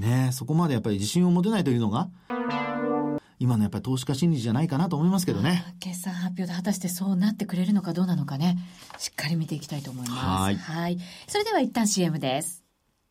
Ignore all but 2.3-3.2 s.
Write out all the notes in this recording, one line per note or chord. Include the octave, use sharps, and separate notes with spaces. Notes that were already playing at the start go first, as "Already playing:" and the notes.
Already playing: A#3 B3
D3 D4